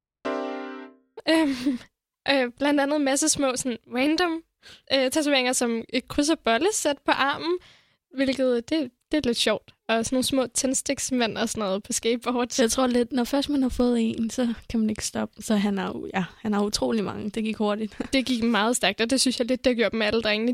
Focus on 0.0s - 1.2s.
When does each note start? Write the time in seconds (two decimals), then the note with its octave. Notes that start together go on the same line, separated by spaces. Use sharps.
0.25 C4 D4 G4 A#4 E5 C6